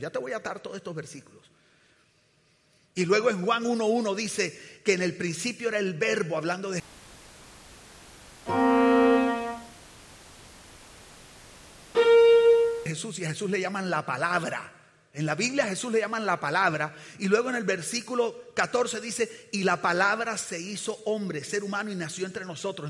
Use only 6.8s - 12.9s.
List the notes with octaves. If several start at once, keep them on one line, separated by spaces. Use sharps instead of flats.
A#3 C4 A#4
A#4